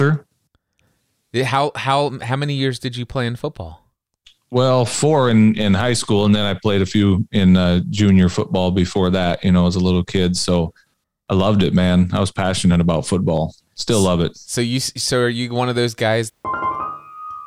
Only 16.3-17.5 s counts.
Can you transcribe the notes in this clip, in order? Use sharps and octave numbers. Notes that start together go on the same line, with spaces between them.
C6
F6
C6
D6
D#6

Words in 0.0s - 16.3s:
sir. How how how many years did you play in football? Well, four in, in high school, and then I played a few in uh, junior football before that. You know, as a little kid, so I loved it, man. I was passionate about football. Still love it. So you so are you one of those guys